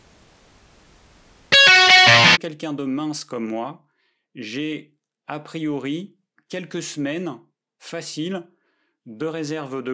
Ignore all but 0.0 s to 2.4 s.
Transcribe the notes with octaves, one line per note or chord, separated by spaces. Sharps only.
C#5
F#4
F#4 F#5
A#2
F3 B3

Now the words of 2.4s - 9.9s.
quelqu'un de mince comme moi, j'ai a priori quelques semaines faciles de réserve de